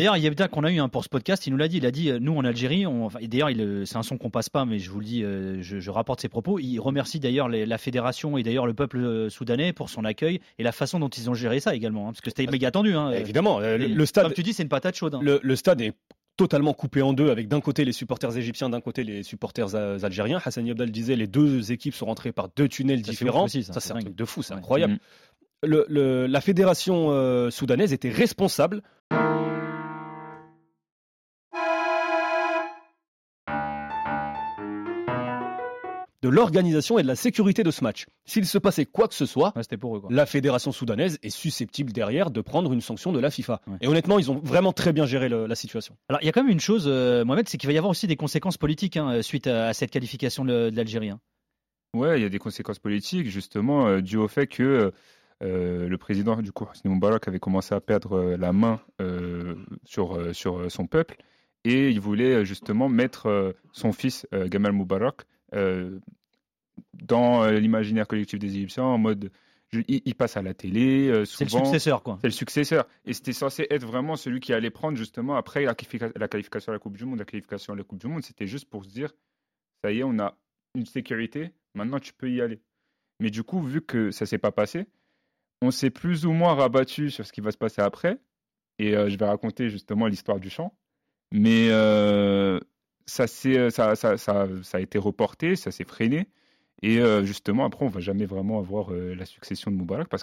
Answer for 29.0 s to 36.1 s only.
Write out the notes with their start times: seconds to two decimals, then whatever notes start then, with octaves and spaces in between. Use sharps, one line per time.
29.11 D#3 A3 A#3 E4
31.54 E4 F4 G#5
33.47 D2
33.90 A5
34.05 D2
34.35 A5
34.58 G#2
34.86 F4
35.08 B2
35.27 B3
35.41 F#4
35.58 B4
35.84 F#4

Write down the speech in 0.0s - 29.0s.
D'ailleurs, Yebda qu'on a eu hein, pour ce podcast, il nous l'a dit. Il a dit, euh, nous en Algérie, on, et d'ailleurs, il, euh, c'est un son qu'on passe pas, mais je vous le dis, euh, je, je rapporte ses propos. Il remercie d'ailleurs la fédération et d'ailleurs le peuple soudanais pour son accueil et la façon dont ils ont géré ça également, hein, parce que c'était méga tendu. Hein, Évidemment, le, stade, Comme tu dis, c'est une patate chaude. hein. le, le stade est totalement coupé en deux avec d'un côté les supporters égyptiens, d'un côté les supporters euh, algériens. Hassan Yabdal disait les deux équipes sont rentrées par deux tunnels différents. aussi, ça, c'est un truc de fou, c'est Ouais. incroyable. Le, le- la fédération euh, soudanaise était responsable